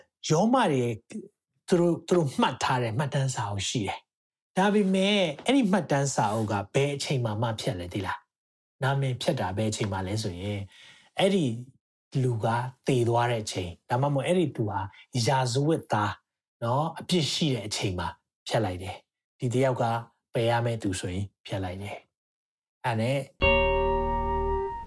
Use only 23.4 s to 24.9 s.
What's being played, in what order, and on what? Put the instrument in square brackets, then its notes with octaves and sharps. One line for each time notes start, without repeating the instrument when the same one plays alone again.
[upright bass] D#1 D#2 [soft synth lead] G4 [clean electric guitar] C#5 [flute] A#5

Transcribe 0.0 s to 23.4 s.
ယောမတွေသူတို့သူတို့မှတ်ထားတယ်မှတ်တမ်းစာအုပ်ရှိတယ်ဒါပေမဲ့အဲ့ဒီမှတ်တမ်းစာအုပ်ကဘယ်အချိန်မှမှဖြတ်လဲဒီလားနာမည်ဖြတ်တာဘယ်အချိန်မှလဲဆိုရင်အဲ့ဒီလူကတည်သွားတဲ့အချိန်ဒါမှမဟုတ်အဲ့ဒီသူဟာယာဇဝတ်သားနော်အပြစ်ရှိတဲ့အချိန်မှာဖြတ်လိုက်တယ်ဒီတယောက်ကပယ်ရမယ့်သူဆိုရင်ဖြတ်လိုက်တယ်အဲ့နဲ့